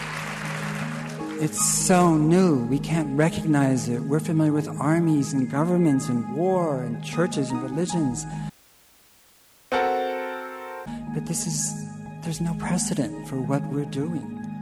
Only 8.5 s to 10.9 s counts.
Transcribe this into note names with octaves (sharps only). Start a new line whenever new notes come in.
C4 F#4 A4 A#4 F#5